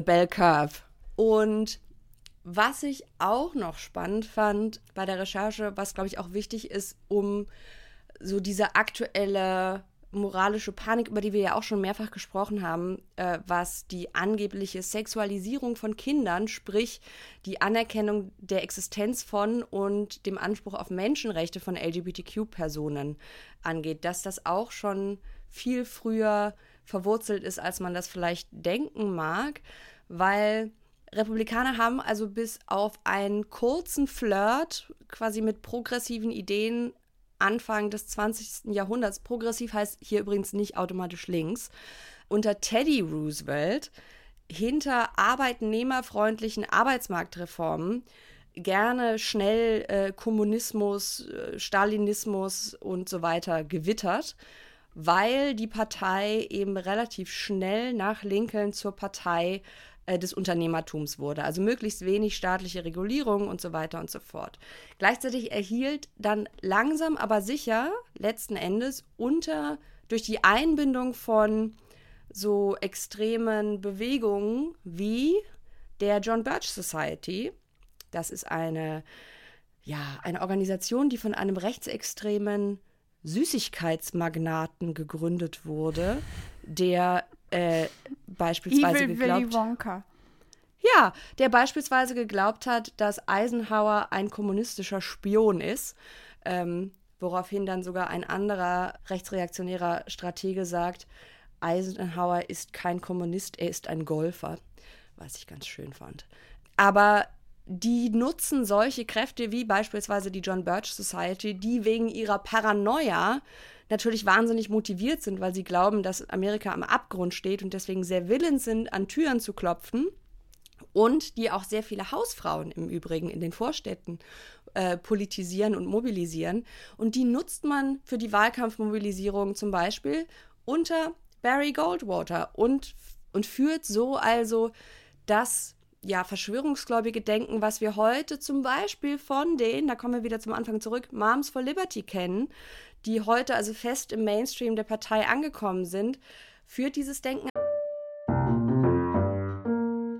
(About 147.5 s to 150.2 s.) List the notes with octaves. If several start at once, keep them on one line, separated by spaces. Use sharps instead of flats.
D5
C2
A#2
C3
F2
G2
A#3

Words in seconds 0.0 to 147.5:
Bell Curve. Und was ich auch noch spannend fand bei der Recherche, was glaube ich auch wichtig ist, um so diese aktuelle moralische Panik, über die wir ja auch schon mehrfach gesprochen haben, äh, was die angebliche Sexualisierung von Kindern, sprich die Anerkennung der Existenz von und dem Anspruch auf Menschenrechte von LGBTQ-Personen angeht, dass das auch schon viel früher verwurzelt ist, als man das vielleicht denken mag, weil Republikaner haben also bis auf einen kurzen Flirt quasi mit progressiven Ideen Anfang des 20. Jahrhunderts, progressiv heißt hier übrigens nicht automatisch links, unter Teddy Roosevelt hinter arbeitnehmerfreundlichen Arbeitsmarktreformen gerne schnell äh, Kommunismus, äh, Stalinismus und so weiter gewittert, weil die Partei eben relativ schnell nach Lincoln zur Partei äh, des Unternehmertums wurde. Also möglichst wenig staatliche Regulierung und so weiter und so fort. Gleichzeitig erhielt dann langsam aber sicher letzten Endes unter durch die Einbindung von so extremen Bewegungen wie der John Birch Society. Das ist eine, ja, eine Organisation, die von einem rechtsextremen Süßigkeitsmagnaten gegründet wurde, der äh, beispielsweise Evil geglaubt Willy Wonka. ja, der beispielsweise geglaubt hat, dass Eisenhower ein kommunistischer Spion ist, ähm, woraufhin dann sogar ein anderer rechtsreaktionärer Stratege sagt, Eisenhower ist kein Kommunist, er ist ein Golfer, was ich ganz schön fand. Aber die nutzen solche Kräfte wie beispielsweise die John Birch Society, die wegen ihrer Paranoia natürlich wahnsinnig motiviert sind, weil sie glauben, dass Amerika am Abgrund steht und deswegen sehr willens sind, an Türen zu klopfen und die auch sehr viele Hausfrauen im Übrigen in den Vorstädten äh, politisieren und mobilisieren. Und die nutzt man für die Wahlkampfmobilisierung zum Beispiel unter Barry Goldwater und, und führt so also das ja, verschwörungsgläubige Denken, was wir heute zum Beispiel von den, da kommen wir wieder zum Anfang zurück, Moms for Liberty kennen, die heute also fest im Mainstream der Partei angekommen sind, führt dieses Denken